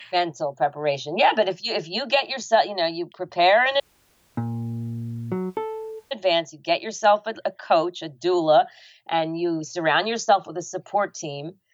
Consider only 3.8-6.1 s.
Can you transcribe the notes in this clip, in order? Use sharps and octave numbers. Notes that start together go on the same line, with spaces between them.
A#2
F#3
A4